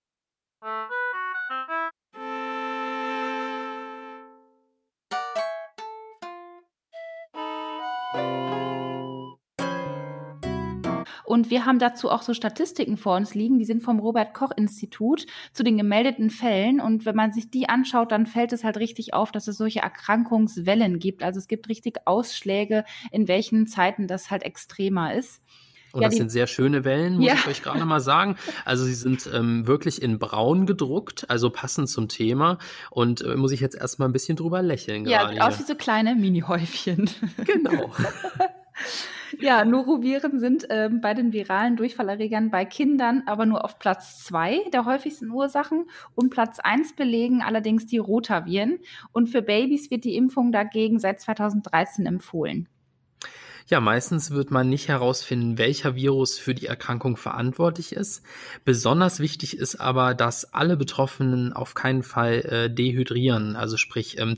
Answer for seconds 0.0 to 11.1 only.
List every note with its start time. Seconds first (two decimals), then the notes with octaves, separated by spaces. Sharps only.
0.64 A3
0.90 B4
1.13 F#4
1.34 F#5
1.50 C4
1.68 E4
2.17 C4 A4
5.11 A#4 D5 F#5
5.35 E5 G5 G#5 C#6
5.78 A4
6.22 F4
6.93 E5
7.35 D#4 A4 B5
7.81 F#5
8.14 C3 F4 B4 C#5 D5
8.47 F3 G#4
9.59 D#3 F3 C#4 B4 C5 G#6
9.86 D3
10.43 D#2 C3 G3 E4 F#4
10.84 B1 C3 F3 A#3 E4 C#6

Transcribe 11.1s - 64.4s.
Und wir haben dazu auch so Statistiken vor uns liegen, die sind vom Robert Koch Institut zu den gemeldeten Fällen. Und wenn man sich die anschaut, dann fällt es halt richtig auf, dass es solche Erkrankungswellen gibt. Also es gibt richtig Ausschläge, in welchen Zeiten das halt extremer ist. Und ja, das sind sehr schöne Wellen, muss ja. ich euch gerade mal sagen. Also sie sind ähm, wirklich in braun gedruckt, also passend zum Thema. Und äh, muss ich jetzt erstmal ein bisschen drüber lächeln. Ja, gerade aus wie so kleine Mini-Häufchen. Genau. ja, Noroviren sind ähm, bei den viralen Durchfallerregern bei Kindern aber nur auf Platz zwei der häufigsten Ursachen und Platz eins belegen allerdings die Rotaviren. Und für Babys wird die Impfung dagegen seit 2013 empfohlen. Ja, meistens wird man nicht herausfinden, welcher Virus für die Erkrankung verantwortlich ist. Besonders wichtig ist aber, dass alle Betroffenen auf keinen Fall äh, dehydrieren, also sprich ähm,